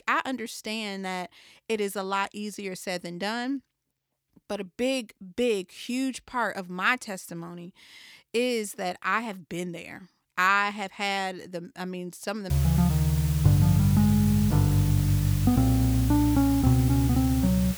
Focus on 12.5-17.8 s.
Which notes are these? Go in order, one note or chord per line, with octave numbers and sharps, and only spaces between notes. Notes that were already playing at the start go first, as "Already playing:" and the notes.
Already playing: D2 C#3
E3
F3
D#3
A1 G2 D3
F3
G3
G#3
G#1 G2 D3
B3
B1 A#2 C4
D4
C#4
C#2 B2 C4
C#4
B3
C4
F#3